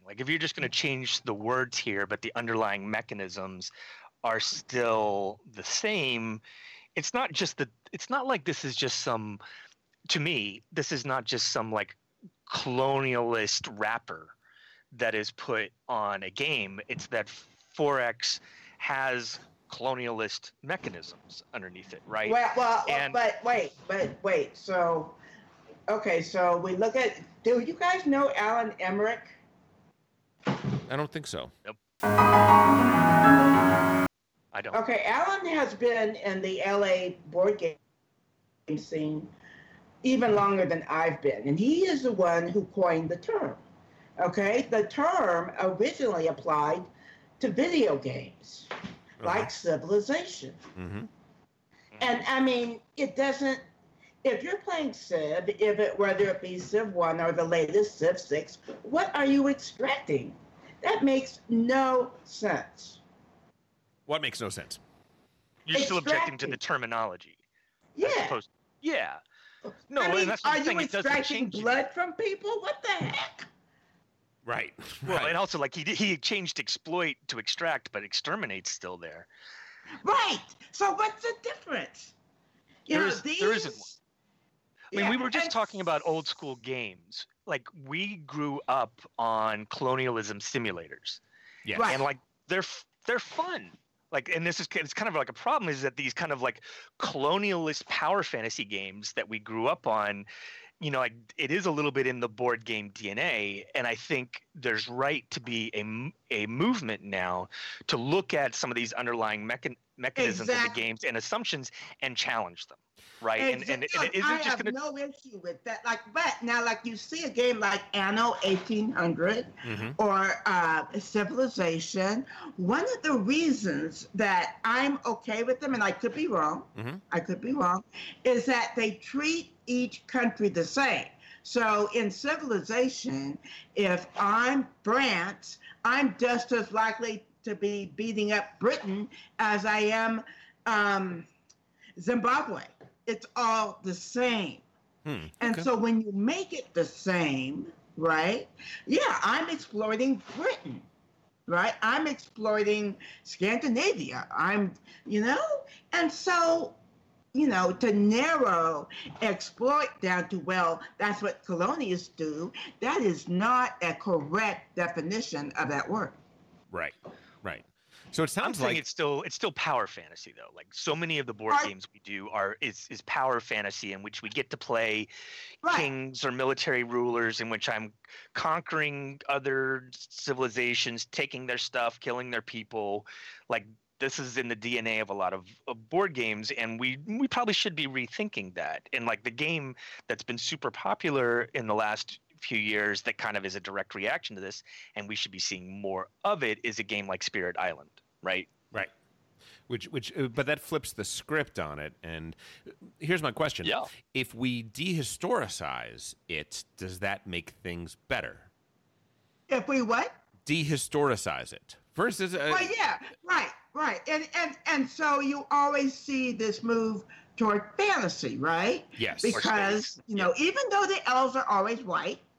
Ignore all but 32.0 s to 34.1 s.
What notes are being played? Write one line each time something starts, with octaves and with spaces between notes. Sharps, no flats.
G#2
G#2 B5 D#6
G#2 G#5 B5
G#2 A#5 C#6
F#2
B3
E3
E3
C#3 E6 G#6
C#4
F#2
F#2